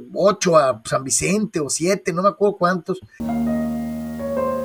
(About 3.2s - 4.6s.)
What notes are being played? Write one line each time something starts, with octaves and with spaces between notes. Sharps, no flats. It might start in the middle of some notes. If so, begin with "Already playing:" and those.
Already playing: D#2 D#3 A#3 C#4
F5
D#5
C#5
C5